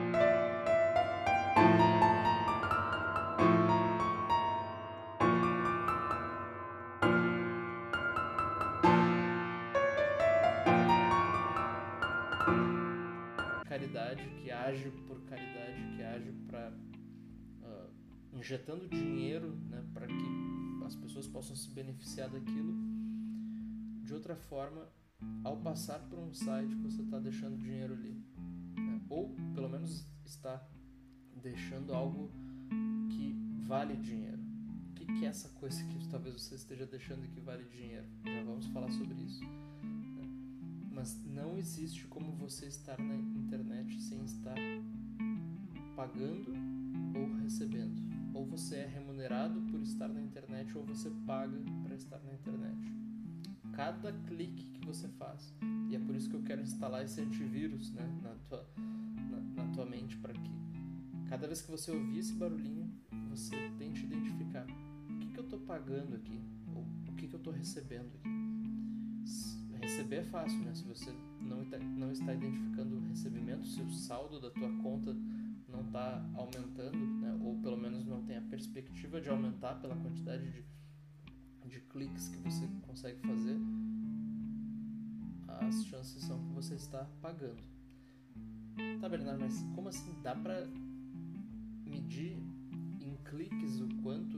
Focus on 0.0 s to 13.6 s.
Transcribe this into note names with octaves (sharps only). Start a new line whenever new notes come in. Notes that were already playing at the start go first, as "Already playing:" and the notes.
Already playing: A#2 F3
E5
D5
E5
F5
G5
A2 F3 A5
A#5
A5
A#5
D6
F6
E6
F6
E6
A2 F3 C#6
A#5
C#6
A#5
A#2 F3 C#6
D6
D6
E6
E6
A#2 F3 F6
F6
E6
E6
E6
A#2 F3 A5
C#5
D5
E5
F5
A#2 F3 G5
A#5
C#6
D6
E6
F6
F6
E6
A#2 F3 D6
F6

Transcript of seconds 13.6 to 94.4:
caridade que age por caridade, que age para uh, injetando dinheiro né, para que as pessoas possam se beneficiar daquilo. De outra forma, ao passar por um site, você está deixando dinheiro ali. Né? Ou, pelo menos, está deixando algo que vale dinheiro. O que, que é essa coisa que talvez você esteja deixando que vale dinheiro? Já vamos falar sobre isso. Né? Mas não existe como você estar na internet sem estar pagando ou recebendo. Ou você é remunerado por estar na internet ou você paga para estar na internet. Cada clique que você faz. E é por isso que eu quero instalar esse antivírus né, na, tua, na, na tua mente para que cada vez que você ouvir esse barulhinho, você tente identificar o que, que eu estou pagando aqui ou o que, que eu estou recebendo aqui. Receber é fácil, né? Se você não, não está identificando o recebimento, se o saldo da tua conta não está aumentando, né? ou pelo menos não tem a perspectiva de aumentar pela quantidade de, de cliques que você consegue fazer, as chances são que você está pagando. Tá, Bernardo, mas como assim dá para medir em cliques o quanto